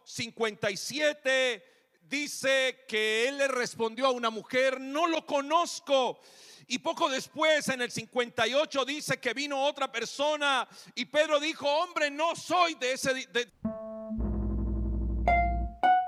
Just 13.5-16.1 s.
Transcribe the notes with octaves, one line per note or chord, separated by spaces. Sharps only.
A3
A#1 G#3 A3
F5
F#5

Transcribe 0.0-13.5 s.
57 dice que él le respondió a una mujer, no lo conozco. Y poco después, en el 58, dice que vino otra persona y Pedro dijo, hombre, no soy de ese